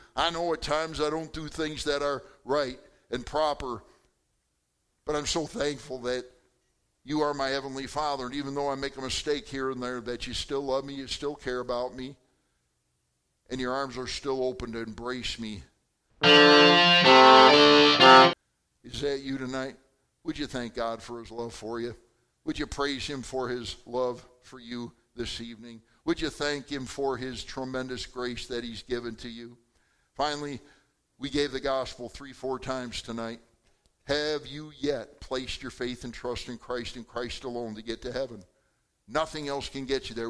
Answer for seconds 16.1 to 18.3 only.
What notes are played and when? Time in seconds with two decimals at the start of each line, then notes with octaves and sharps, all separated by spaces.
16.24 D3 F3
17.04 C3 A3
17.49 D3 D5 E5
18.00 C3 F4 C5